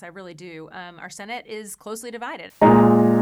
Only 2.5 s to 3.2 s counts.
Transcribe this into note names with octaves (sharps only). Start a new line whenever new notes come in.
A#2 G#3 A#5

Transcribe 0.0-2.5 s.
I really do. Um, our Senate is closely divided.